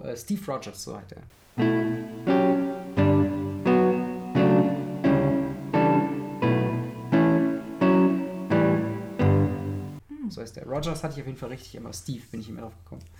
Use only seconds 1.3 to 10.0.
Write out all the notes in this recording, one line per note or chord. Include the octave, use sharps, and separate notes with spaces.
B2 A3 E4
F#3 C#4 G4
G2 D3 G3 D4
F#3 B3 F#4
C#3 F#3 A3 D4
D2 C#3 G3 C#4 E4
C#3 E3 G3 D4 A4
B1 B2 A3 E4 B4
E3 A3 C#4 E4
F#3 C#4 E4
A2 E3 G3
G2 D3 G3 B3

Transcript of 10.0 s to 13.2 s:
Hm. So heißt der. Rogers hatte ich auf jeden Fall richtig, aber Steve bin ich immer drauf gekommen.